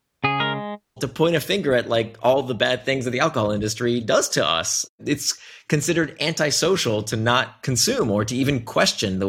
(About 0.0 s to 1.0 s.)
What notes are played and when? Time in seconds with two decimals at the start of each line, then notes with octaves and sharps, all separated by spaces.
0.24 C#3 G#4
0.40 G#3 A#4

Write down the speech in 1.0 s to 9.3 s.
to point a finger at like all the bad things that the alcohol industry does to us. It's considered antisocial to not consume or to even question the